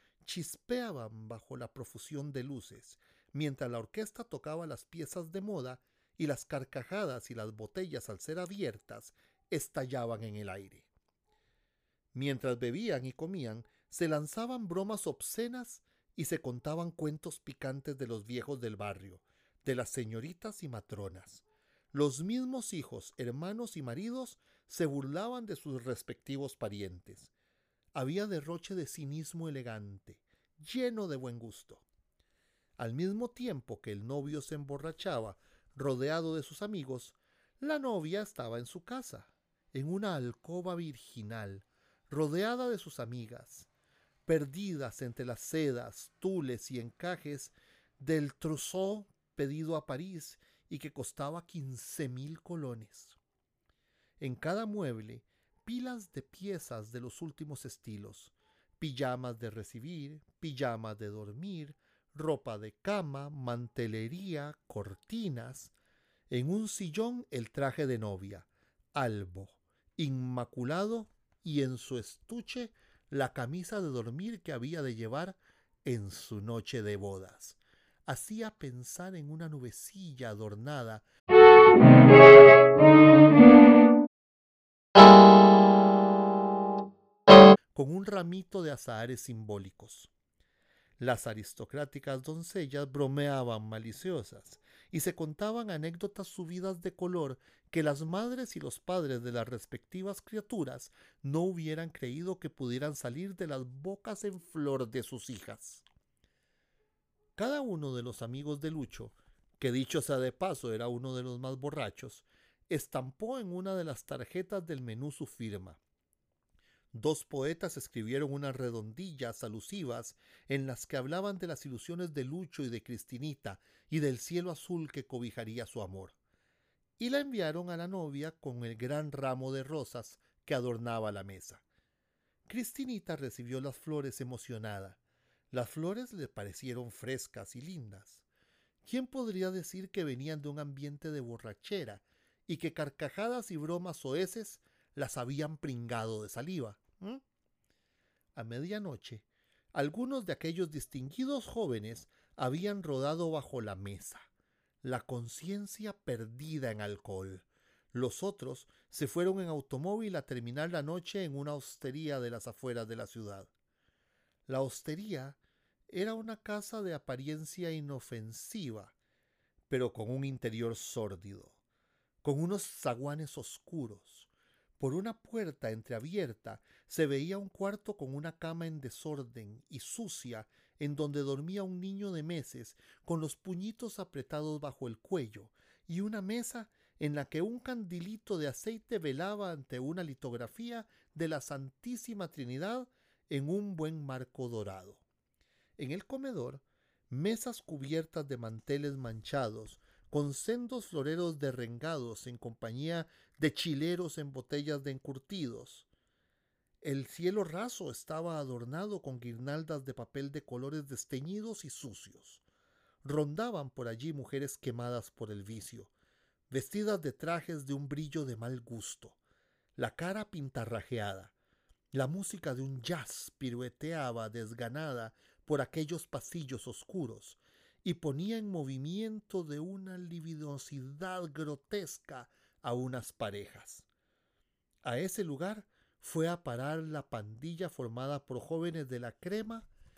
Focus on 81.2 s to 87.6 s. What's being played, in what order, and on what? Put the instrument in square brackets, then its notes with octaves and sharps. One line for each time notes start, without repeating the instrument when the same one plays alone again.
[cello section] F#4 A4
C3 D#3 G3 A3 B3
G#4 C#5 E5
D3 D#4
A#3 B3 D4
[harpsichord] G3 G#3 A#3 E4 A4
A2 D3 G3 C#5 C6 D#6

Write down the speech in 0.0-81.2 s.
chispeaban bajo la profusión de luces, mientras la orquesta tocaba las piezas de moda y las carcajadas y las botellas al ser abiertas estallaban en el aire. Mientras bebían y comían, se lanzaban bromas obscenas y se contaban cuentos picantes de los viejos del barrio, de las señoritas y matronas. Los mismos hijos, hermanos y maridos se burlaban de sus respectivos parientes. Había derroche de cinismo elegante, lleno de buen gusto. Al mismo tiempo que el novio se emborrachaba, rodeado de sus amigos, la novia estaba en su casa, en una alcoba virginal, rodeada de sus amigas, perdidas entre las sedas, tules y encajes del trousseau pedido a París y que costaba quince mil colones. En cada mueble, pilas de piezas de los últimos estilos, pijamas de recibir, pijamas de dormir, ropa de cama, mantelería, cortinas, en un sillón el traje de novia, albo, inmaculado y en su estuche la camisa de dormir que había de llevar en su noche de bodas. Hacía pensar en una nubecilla adornada